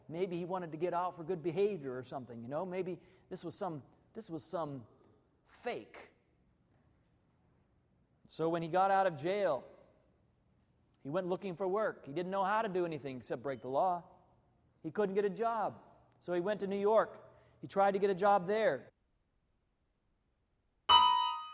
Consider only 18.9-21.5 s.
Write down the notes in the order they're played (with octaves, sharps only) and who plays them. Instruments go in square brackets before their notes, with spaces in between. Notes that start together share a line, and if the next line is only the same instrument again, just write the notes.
[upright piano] A#5 B5 D#6 F#7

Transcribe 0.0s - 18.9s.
Maybe he wanted to get out for good behavior or something, you know? Maybe this was some this was some fake. So when he got out of jail, he went looking for work. He didn't know how to do anything except break the law. He couldn't get a job. So he went to New York. He tried to get a job there.